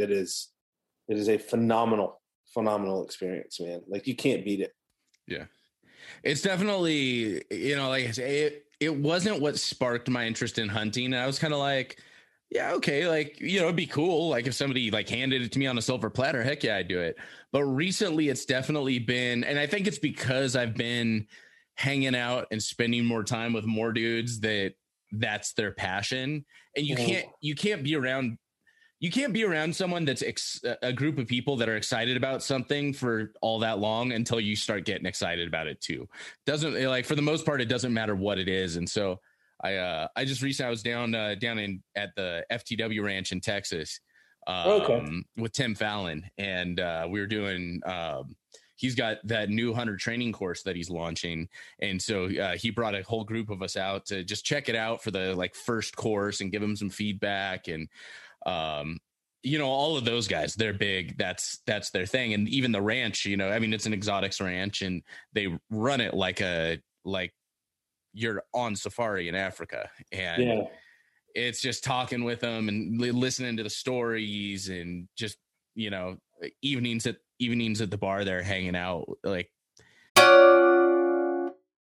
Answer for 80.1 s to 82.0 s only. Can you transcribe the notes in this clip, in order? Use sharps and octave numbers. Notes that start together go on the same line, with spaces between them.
C#4 F4 D5 F#5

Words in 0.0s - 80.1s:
It is, it is a phenomenal, phenomenal experience, man. Like you can't beat it. Yeah. It's definitely, you know, like I say, it, it wasn't what sparked my interest in hunting. And I was kind of like, yeah, okay, like you know, it'd be cool. Like if somebody like handed it to me on a silver platter, heck yeah, I'd do it. But recently, it's definitely been, and I think it's because I've been hanging out and spending more time with more dudes that that's their passion. And you can't you can't be around you can't be around someone that's ex- a group of people that are excited about something for all that long until you start getting excited about it too. Doesn't like for the most part it doesn't matter what it is. And so i uh i just recently i was down uh down in at the ftw ranch in texas um, okay. with tim fallon. And uh we were doing um he's got that new hunter training course that he's launching. And so uh, he brought a whole group of us out to just check it out for the like first course and give him some feedback. And um you know all of those guys they're big. That's that's their thing. And even the ranch you know i mean it's an exotics ranch and they run it like a like you're on safari in africa. And yeah. it's just talking with them and listening to the stories and just you know evenings at evenings at the bar there hanging out like